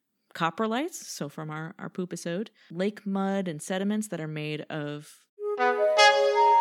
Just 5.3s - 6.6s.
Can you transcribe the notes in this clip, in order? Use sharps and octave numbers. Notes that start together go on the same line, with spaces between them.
G#4
B3 G#4
D#5
G#4 C#5
G#4
A#5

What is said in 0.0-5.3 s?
coprolites, so from our, our poop episode, lake mud and sediments that are made of